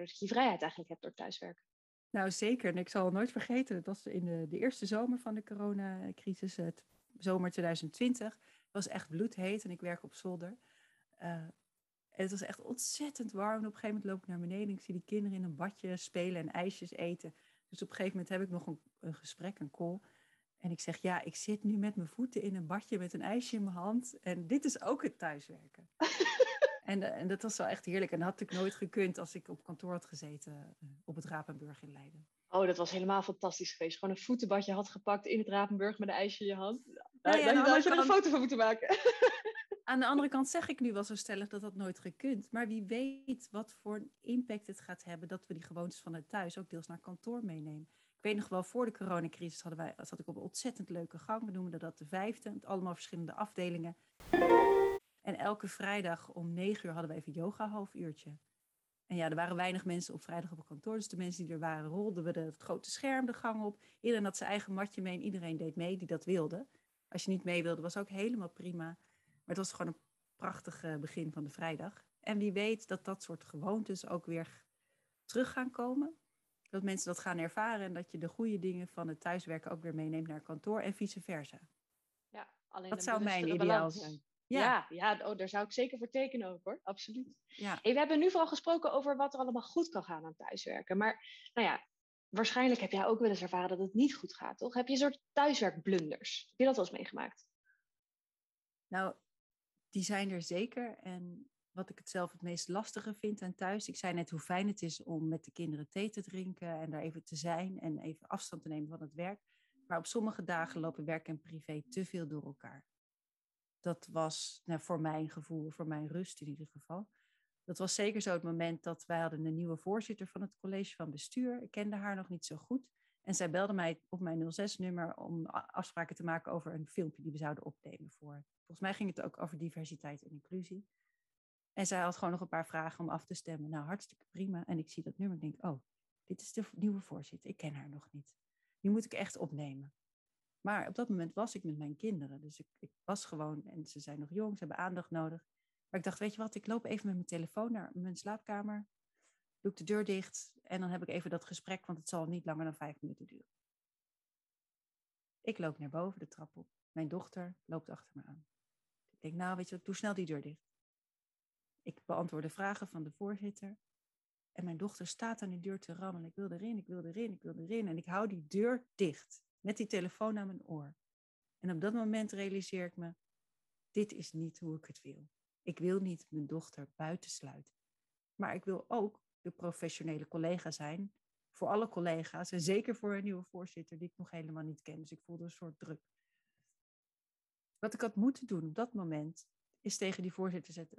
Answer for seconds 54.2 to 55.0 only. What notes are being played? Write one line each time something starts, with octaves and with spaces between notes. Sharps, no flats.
F4
C5
A#4
G4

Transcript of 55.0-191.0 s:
En elke vrijdag om negen uur hadden we even yoga half uurtje. En ja, er waren weinig mensen op vrijdag op het kantoor. Dus de mensen die er waren, rolden we de, het grote scherm de gang op. Iedereen had zijn eigen matje mee en iedereen deed mee die dat wilde. Als je niet mee wilde, was ook helemaal prima. Maar het was gewoon een prachtig begin van de vrijdag. En wie weet dat dat soort gewoontes ook weer terug gaan komen. Dat mensen dat gaan ervaren en dat je de goede dingen van het thuiswerken ook weer meeneemt naar kantoor en vice versa. Ja, alleen dat zou mijn ideaal zijn. Ja, ja, ja oh, daar zou ik zeker voor tekenen ook hoor, absoluut. Ja. we hebben nu vooral gesproken over wat er allemaal goed kan gaan aan thuiswerken. Maar nou ja, waarschijnlijk heb jij ook wel eens ervaren dat het niet goed gaat, toch? Heb je een soort thuiswerkblunders? Heb je dat wel eens meegemaakt? Nou, die zijn er zeker. En wat ik het zelf het meest lastige vind aan thuis. Ik zei net hoe fijn het is om met de kinderen thee te drinken en daar even te zijn en even afstand te nemen van het werk. Maar op sommige dagen lopen werk en privé te veel door elkaar. Dat was nou, voor mijn gevoel, voor mijn rust in ieder geval. Dat was zeker zo het moment dat wij hadden een nieuwe voorzitter van het college van bestuur. Ik kende haar nog niet zo goed. En zij belde mij op mijn 06-nummer om afspraken te maken over een filmpje die we zouden opnemen voor. Volgens mij ging het ook over diversiteit en inclusie. En zij had gewoon nog een paar vragen om af te stemmen. Nou, hartstikke prima. En ik zie dat nummer en denk, oh, dit is de nieuwe voorzitter. Ik ken haar nog niet. Nu moet ik echt opnemen. Maar op dat moment was ik met mijn kinderen. Dus ik, ik was gewoon, en ze zijn nog jong, ze hebben aandacht nodig. Maar ik dacht, weet je wat, ik loop even met mijn telefoon naar mijn slaapkamer. Doe ik de deur dicht en dan heb ik even dat gesprek, want het zal niet langer dan vijf minuten duren. Ik loop naar boven de trap op. Mijn dochter loopt achter me aan. Ik denk, nou weet je wat, doe snel die deur dicht. Ik beantwoord de vragen van de voorzitter. En mijn dochter staat aan die deur te rammelen. Ik wil erin, ik wil erin, ik wil erin. En ik hou die deur dicht met die telefoon aan mijn oor. En op dat moment realiseer ik me, dit is niet hoe ik het wil. Ik wil niet mijn dochter buitensluiten. Maar ik wil ook de professionele collega zijn voor alle collega's. En zeker voor een nieuwe voorzitter die ik nog helemaal niet ken. Dus ik voelde een soort druk. Wat ik had moeten doen op dat moment, is tegen die voorzitter zetten.